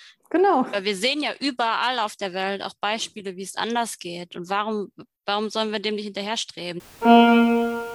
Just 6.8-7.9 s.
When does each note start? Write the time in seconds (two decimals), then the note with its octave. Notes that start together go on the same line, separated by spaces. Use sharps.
7.03 A#3